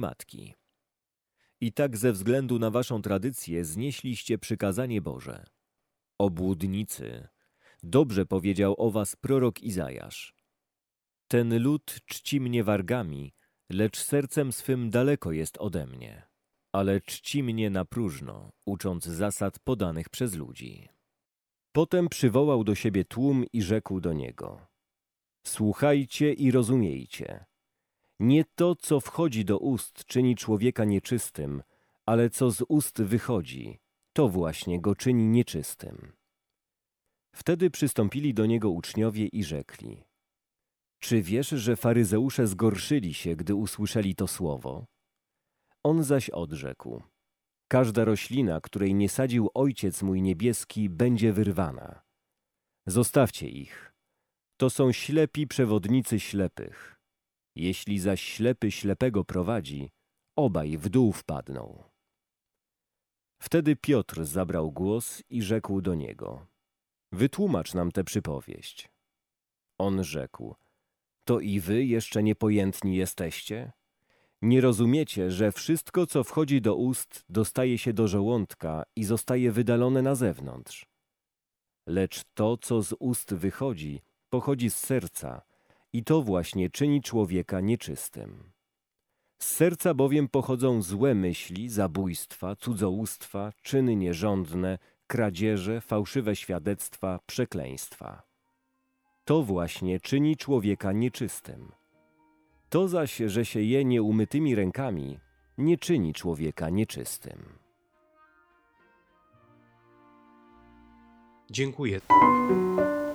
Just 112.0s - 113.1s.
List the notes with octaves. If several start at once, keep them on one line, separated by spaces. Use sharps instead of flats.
B5
B3 C6
F#3
D4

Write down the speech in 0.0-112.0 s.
matki. I tak ze względu na waszą tradycję znieśliście przykazanie Boże. Obłudnicy, dobrze powiedział o was prorok Izajasz. Ten lud czci mnie wargami, lecz sercem swym daleko jest ode mnie, ale czci mnie na próżno, ucząc zasad podanych przez ludzi. Potem przywołał do siebie tłum i rzekł do niego: Słuchajcie i rozumiejcie. Nie to, co wchodzi do ust, czyni człowieka nieczystym, ale co z ust wychodzi, to właśnie go czyni nieczystym. Wtedy przystąpili do niego uczniowie i rzekli: Czy wiesz, że faryzeusze zgorszyli się, gdy usłyszeli to słowo? On zaś odrzekł: Każda roślina, której nie sadził ojciec mój niebieski, będzie wyrwana. Zostawcie ich. To są ślepi przewodnicy ślepych. Jeśli zaś ślepy ślepego prowadzi, obaj w dół wpadną. Wtedy Piotr zabrał głos i rzekł do niego: Wytłumacz nam tę przypowieść. On rzekł: To i wy jeszcze niepojętni jesteście? Nie rozumiecie, że wszystko, co wchodzi do ust, dostaje się do żołądka i zostaje wydalone na zewnątrz. Lecz to, co z ust wychodzi, pochodzi z serca i to właśnie czyni człowieka nieczystym. Z serca bowiem pochodzą złe myśli, zabójstwa, cudzołóstwa, czyny nierządne, kradzieże, fałszywe świadectwa, przekleństwa. To właśnie czyni człowieka nieczystym. To zaś, że się je nieumytymi rękami, nie czyni człowieka nieczystym. Dziękuję